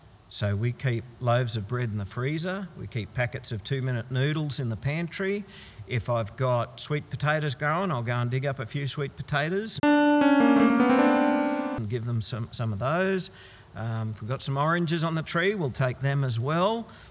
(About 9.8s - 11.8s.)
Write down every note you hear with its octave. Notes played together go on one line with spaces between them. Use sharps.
D4
C#4
A#3
A3
A#3
A#3
B3
C4
D4